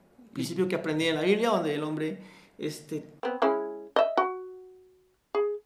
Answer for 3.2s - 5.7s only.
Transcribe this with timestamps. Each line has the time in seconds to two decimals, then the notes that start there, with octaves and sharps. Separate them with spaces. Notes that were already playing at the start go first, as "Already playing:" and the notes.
3.23 B3 C4
3.42 G#3 C#4 E4
3.96 D#5 E5
4.17 F#4
5.35 G#4